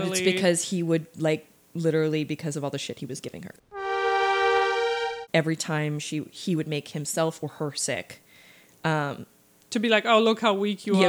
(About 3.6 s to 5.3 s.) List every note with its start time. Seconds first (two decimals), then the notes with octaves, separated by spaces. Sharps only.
3.74 G4 A#4 G5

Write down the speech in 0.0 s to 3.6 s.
Yeah, it's because he would like literally because of all the shit he was giving her.